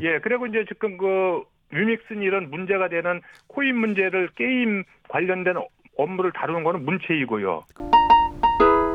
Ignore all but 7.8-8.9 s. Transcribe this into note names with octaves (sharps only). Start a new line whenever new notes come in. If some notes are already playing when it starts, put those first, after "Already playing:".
Already playing: D4 F4
A#5
A#5
A#5
E4 G#4 B4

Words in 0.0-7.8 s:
예, 그리고 이제 지금 그 유믹슨 이런 문제가 되는 코인 문제를 게임 관련된 업무를 다루는 거는 문체이고요.